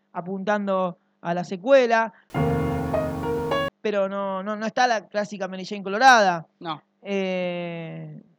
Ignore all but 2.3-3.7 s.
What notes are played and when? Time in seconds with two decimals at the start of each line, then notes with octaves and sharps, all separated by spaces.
2.34 F1 D#2 D#3 A#3 F5
2.94 D#5
3.23 A#4
3.37 A#4
3.51 C#5